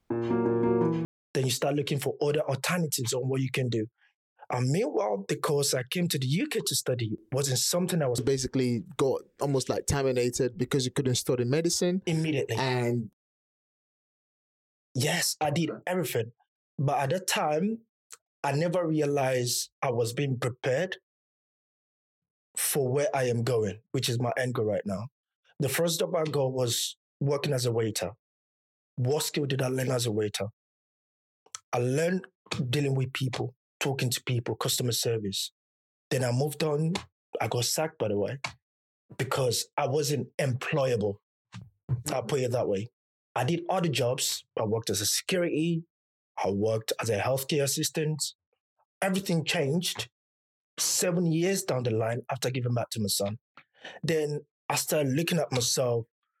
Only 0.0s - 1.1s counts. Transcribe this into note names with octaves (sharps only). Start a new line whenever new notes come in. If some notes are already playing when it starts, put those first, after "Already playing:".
A#2
F#3 A#3
A#2
F#3 A#3
E3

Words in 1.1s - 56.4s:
Then you start looking for other alternatives on what you can do. And meanwhile, the course I came to the UK to study wasn't something I was basically got almost like terminated because you couldn't study medicine immediately. And yes, I did everything. But at that time, I never realized I was being prepared for where I am going, which is my end goal right now. The first job I got was working as a waiter. What skill did I learn as a waiter? I learned dealing with people talking to people, customer service. Then I moved on. I got sacked, by the way, because I wasn't employable. I'll put it that way. I did other jobs. I worked as a security. I worked as a healthcare assistant. Everything changed seven years down the line after giving back to my son. Then I started looking at myself,